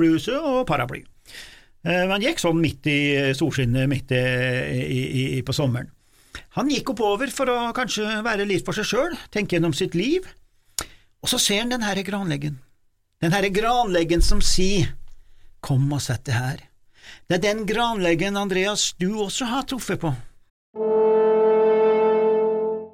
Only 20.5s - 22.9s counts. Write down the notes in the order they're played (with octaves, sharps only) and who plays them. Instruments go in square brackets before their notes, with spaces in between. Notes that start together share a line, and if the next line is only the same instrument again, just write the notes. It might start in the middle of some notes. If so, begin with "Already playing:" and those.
[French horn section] F2 G#3 A3 A4